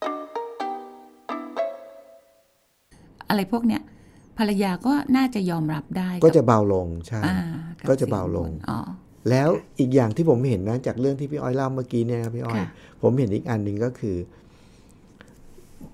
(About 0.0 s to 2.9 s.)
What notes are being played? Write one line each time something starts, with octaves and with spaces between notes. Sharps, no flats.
D4 F#4 D#5
A#4
B3 D#4 G4
B3 D4 E4
C5 C#5 E5